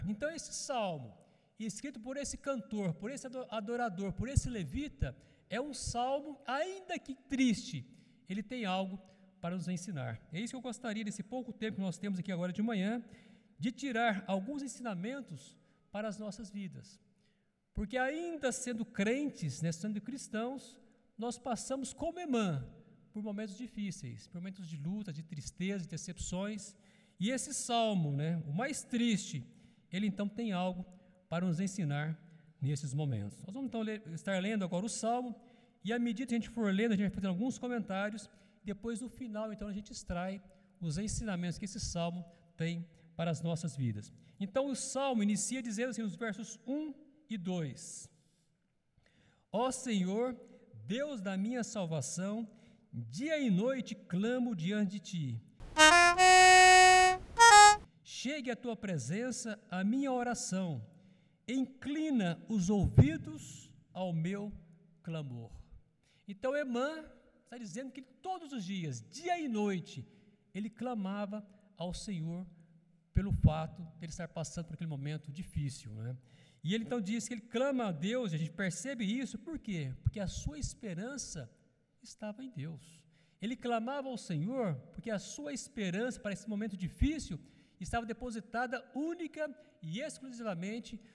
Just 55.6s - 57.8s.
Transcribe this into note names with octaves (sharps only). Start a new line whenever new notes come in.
D#4
F4
F#4
A#4
G#4